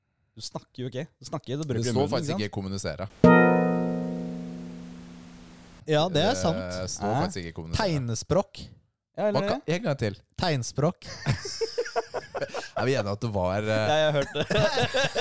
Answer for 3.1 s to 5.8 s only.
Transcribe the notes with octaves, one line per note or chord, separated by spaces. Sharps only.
F3 B3 A4 A#4 D#5